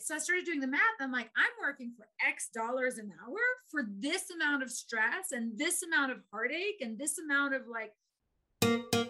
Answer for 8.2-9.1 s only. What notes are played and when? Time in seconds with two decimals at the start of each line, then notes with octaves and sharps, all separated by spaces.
8.62 A#3
8.93 A#3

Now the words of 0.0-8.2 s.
So I started doing the math. I'm like, I'm working for X dollars an hour for this amount of stress and this amount of heartache and this amount of like,